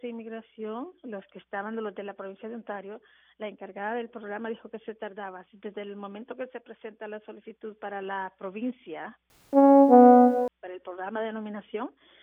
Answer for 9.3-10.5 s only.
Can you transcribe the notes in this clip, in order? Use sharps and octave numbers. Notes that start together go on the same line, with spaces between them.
C#4
B3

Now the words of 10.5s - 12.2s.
para el programa de nominación,